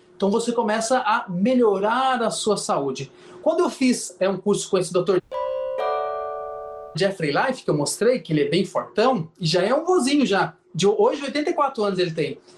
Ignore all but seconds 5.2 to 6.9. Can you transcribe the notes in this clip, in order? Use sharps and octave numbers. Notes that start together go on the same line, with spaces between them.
C5 D5 B5
A4 C#5 D5 E5 F#5 D6